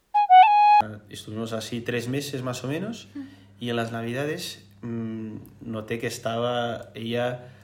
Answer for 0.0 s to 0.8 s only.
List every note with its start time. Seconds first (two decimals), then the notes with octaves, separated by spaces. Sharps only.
0.14 G#5
0.29 F#5
0.42 A5
0.47 G#5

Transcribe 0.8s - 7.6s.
estuvimos así tres meses más o menos y en las Navidades mmm, noté que estaba ella